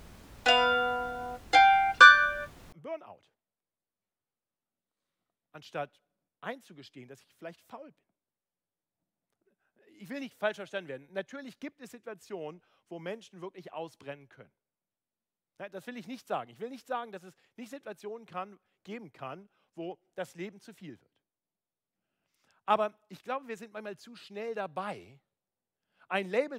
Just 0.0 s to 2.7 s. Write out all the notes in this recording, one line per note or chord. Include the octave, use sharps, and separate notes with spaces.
B3 F5
F5 G5
D5 D6 F#6 G6